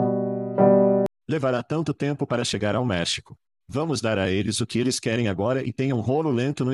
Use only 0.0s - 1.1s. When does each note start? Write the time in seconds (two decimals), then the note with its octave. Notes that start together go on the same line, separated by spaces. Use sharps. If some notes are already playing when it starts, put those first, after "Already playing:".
Already playing: B2 G3
0.58 B2 G3